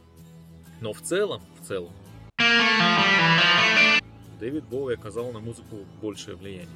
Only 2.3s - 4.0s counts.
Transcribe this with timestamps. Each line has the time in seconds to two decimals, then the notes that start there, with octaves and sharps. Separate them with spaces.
2.40 A#3
2.59 A3
2.80 F3
2.98 G3
3.19 E3
3.38 F3
3.57 A3
3.76 D4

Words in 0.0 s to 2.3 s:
Но в целом, в целом,